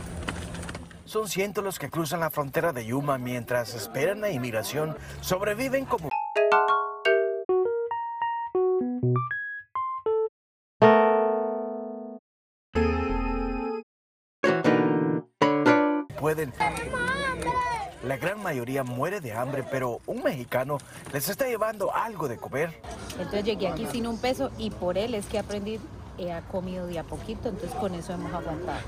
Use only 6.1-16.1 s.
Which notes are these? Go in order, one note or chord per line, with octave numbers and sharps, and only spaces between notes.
G#5 A5
G#4 D#5 E5 G#6 D#7
F#5 A5 C6 D6 F6 F#6
C#6 F6
G4 A#4 E5 G6 C#7 F7
F#4
A#4
A#5
A#5
F#4
B3
B2
D6
G#6
C6
A4
A3 B3 A#4
D#2 A#3 C4 G#4 A4 D#7
E1
E3 F#4 C5 C#5
B2 D3 E3 A#3 D#4 B4
D3 C#5 B5
D4 F4 B4 C#5 D5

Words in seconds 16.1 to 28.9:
pueden. La gran mayoría muere de hambre, pero un mexicano les está llevando algo de comer. Entonces llegué aquí sin un peso y por él es que aprendí he comido de a poquito, entonces con eso hemos aguantado.